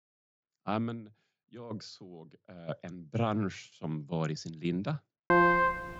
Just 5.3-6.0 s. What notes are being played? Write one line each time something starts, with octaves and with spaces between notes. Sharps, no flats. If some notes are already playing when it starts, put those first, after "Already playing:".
Already playing: F3 C5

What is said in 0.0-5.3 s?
Ja, men jag såg eh, en bransch som var i sin linda.